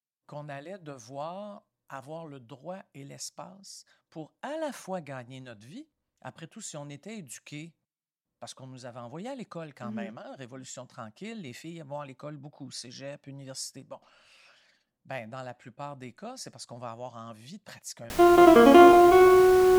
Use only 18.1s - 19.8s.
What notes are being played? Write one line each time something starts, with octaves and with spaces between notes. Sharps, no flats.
F4
F4
E4
A#3
C#4
F4
F4
F#4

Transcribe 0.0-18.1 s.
qu'on allait devoir avoir le droit et l'espace pour à la fois gagner notre vie. Après tout, si on était éduqués, parce qu'on nous avait envoyés à l'école quand mmh même, hein, Révolution tranquille, les filles vont à l'école beaucoup, cégep, université. Bon, ben, dans la plupart des cas, c'est parce qu'on va avoir envie de pratiquer un